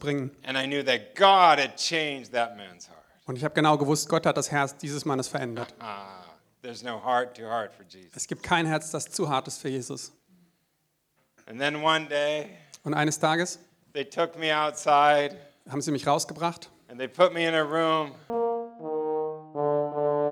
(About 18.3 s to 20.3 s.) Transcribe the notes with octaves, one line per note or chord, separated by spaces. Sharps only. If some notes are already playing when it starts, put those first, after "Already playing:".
Already playing: A#3
D#3
D3
D3